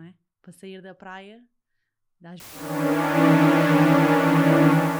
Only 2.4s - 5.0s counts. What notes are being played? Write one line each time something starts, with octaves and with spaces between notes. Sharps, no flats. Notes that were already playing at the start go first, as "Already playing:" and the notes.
D#3 E3 C#4 D4